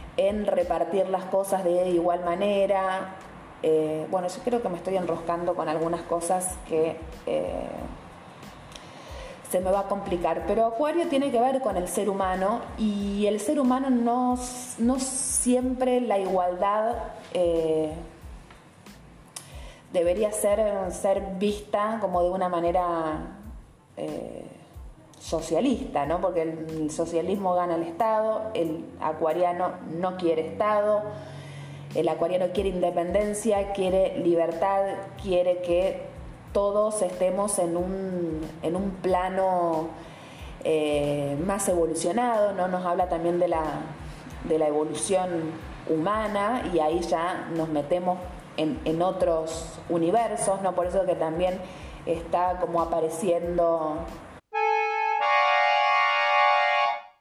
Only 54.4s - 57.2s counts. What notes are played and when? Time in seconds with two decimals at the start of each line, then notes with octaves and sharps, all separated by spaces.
54.54 A4 G#5
55.21 D5 F5 F#5 G#5 A#5 C#6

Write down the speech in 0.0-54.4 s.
en repartir las cosas de igual manera. Eh, bueno, yo creo que me estoy enroscando con algunas cosas que eh, se me va a complicar, pero Acuario tiene que ver con el ser humano y el ser humano no, no siempre la igualdad eh, debería ser, ser vista como de una manera socialista, ¿no? porque el socialismo gana el Estado, el acuariano no quiere Estado, el acuariano quiere independencia, quiere libertad, quiere que todos estemos en un, en un plano eh, más evolucionado, ¿no? nos habla también de la, de la evolución humana y ahí ya nos metemos en, en otros universos, ¿no? por eso que también está como apareciendo